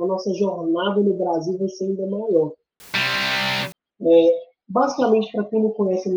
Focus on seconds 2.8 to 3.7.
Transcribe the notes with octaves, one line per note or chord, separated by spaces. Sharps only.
C3 G3